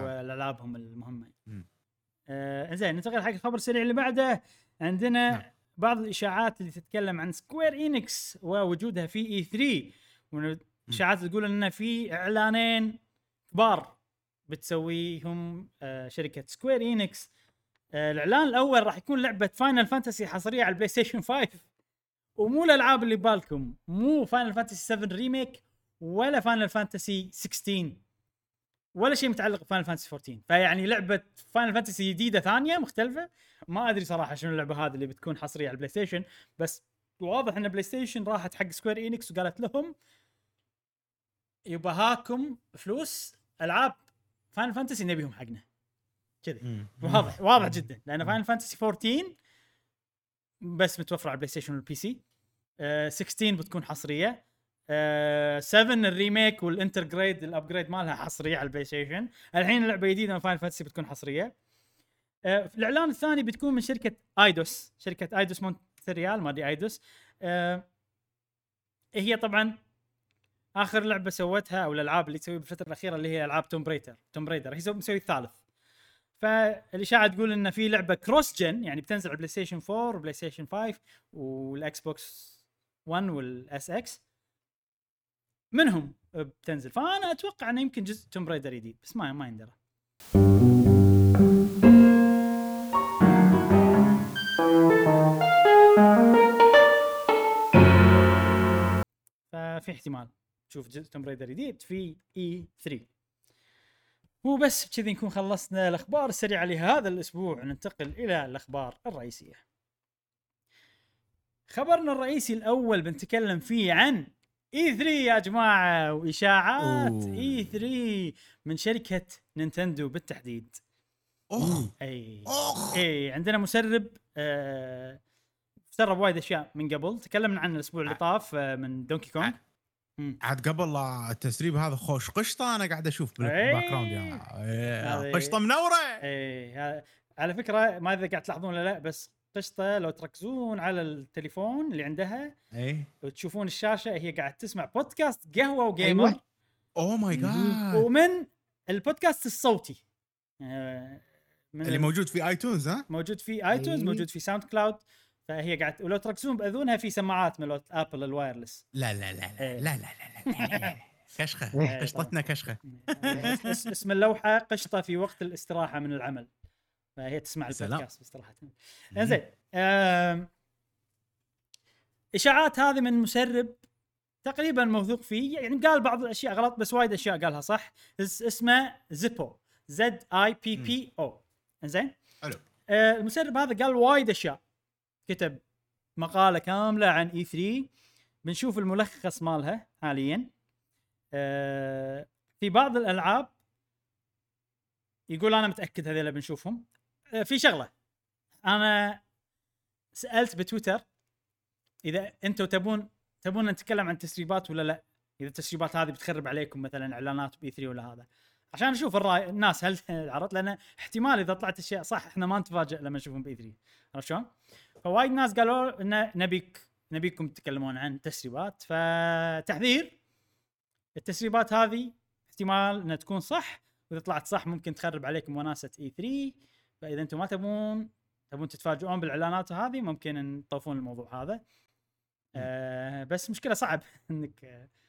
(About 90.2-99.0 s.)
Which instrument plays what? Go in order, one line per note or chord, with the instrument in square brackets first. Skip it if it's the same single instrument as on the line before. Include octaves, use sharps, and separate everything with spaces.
[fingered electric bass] G2
B2
G2
G3
[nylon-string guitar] A#3 C5
[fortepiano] A#5 C#6
[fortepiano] A2 D3 D#3 [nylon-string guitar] F#3 A#3
[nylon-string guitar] E4 F#4
[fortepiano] F2 E5 [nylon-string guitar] G3 G4 D#5
[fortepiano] G#2 C#3
[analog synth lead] G6
E3
A4
D#3
F5
G#4
G#3
A#3
A#4
[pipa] A#4
D5
A4
[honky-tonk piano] F#2 A2 F3 D#7